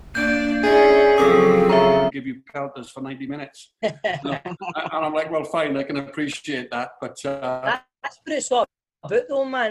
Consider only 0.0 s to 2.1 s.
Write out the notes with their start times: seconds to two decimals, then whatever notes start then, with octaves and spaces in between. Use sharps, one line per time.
0.15 A#3 D4 D5 G6
0.64 C#4 E4 G#4 D5
1.18 C#3 F3 F#3 C4 G#4 A4 D#6
1.70 C#3 E5 A#5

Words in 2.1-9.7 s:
give you pelters for 90 minutes. Know, and I'm like, well, fine, I can appreciate that, but uh, That's what it's all about, though, man.